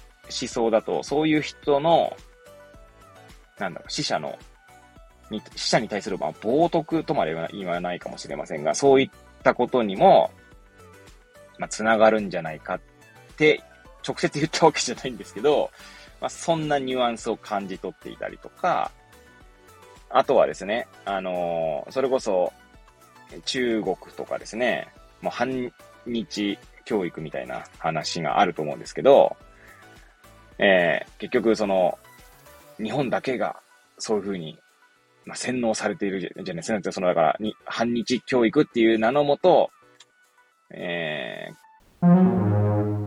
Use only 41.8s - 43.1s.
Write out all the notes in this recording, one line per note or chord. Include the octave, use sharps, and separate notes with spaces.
F3
F#3
A#2
G#2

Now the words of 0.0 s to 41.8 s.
思想だと、そういう人の、なんだろう、死者の、に死者に対する、まあ、冒涜とまでは言わないかもしれませんが、そういったことにも、まあ、つながるんじゃないかって、直接言ったわけじゃないんですけど、まあ、そんなニュアンスを感じ取っていたりとか、あとはですね、あのー、それこそ、中国とかですね、もう反日教育みたいな話があると思うんですけど、えー、結局その、日本だけがそういうふうに、まあ、洗脳されているじゃないですか。その、だから、に、反日教育っていう名のもと、えー、